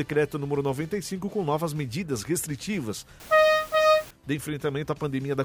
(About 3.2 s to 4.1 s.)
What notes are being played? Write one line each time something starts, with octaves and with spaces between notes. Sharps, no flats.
D#5
D#5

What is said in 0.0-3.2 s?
decreto número 95 com novas medidas restritivas